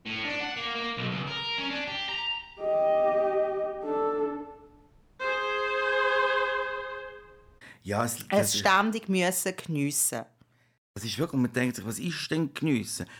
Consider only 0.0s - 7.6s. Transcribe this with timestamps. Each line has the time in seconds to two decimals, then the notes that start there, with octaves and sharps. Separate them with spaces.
0.06 A2
0.25 D4
0.40 F#5
0.56 A#3
0.75 A#3
0.97 B1
1.11 C#2
1.27 A#4
1.58 C#4
1.70 D4
1.87 G4
2.09 A#5
2.60 G4 D#5
3.83 D4 A4
5.20 G#4 C5